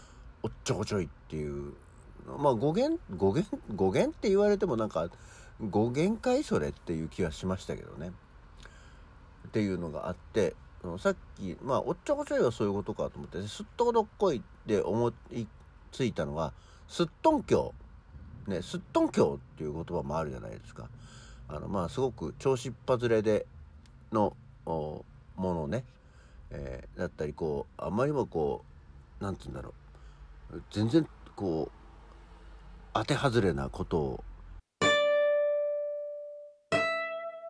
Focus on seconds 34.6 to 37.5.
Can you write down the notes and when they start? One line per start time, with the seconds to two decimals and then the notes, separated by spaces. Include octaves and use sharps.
34.82 D5
36.72 E5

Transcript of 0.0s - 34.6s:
おっちょこちょいっていうまあ語源、語源、語源って言われてもなんか、語源かいそれっていう気はしましたけどね。っていうのがあって、さっき、まあ、おっちょこちょいはそういうことかと思って、すっとこどっこいって思いついたのが、すっとんきょう。ね、すっとんきょうっていう言葉もあるじゃないですか。あの、まあ、すごく調子っ外れでのものね、えー、だったり、こう、あまりもこう、なんつうんだろう。全然、こう、当て外れなことを